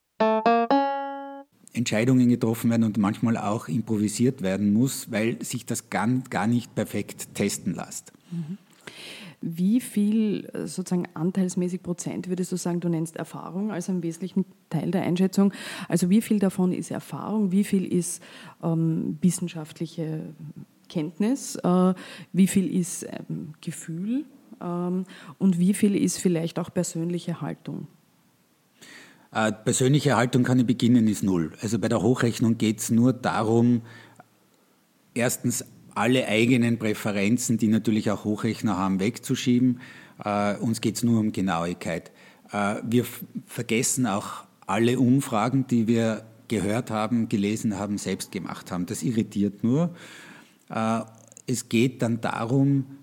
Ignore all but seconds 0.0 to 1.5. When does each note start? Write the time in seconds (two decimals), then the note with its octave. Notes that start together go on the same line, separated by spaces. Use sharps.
0.20 A3
0.46 A#3
0.70 C#4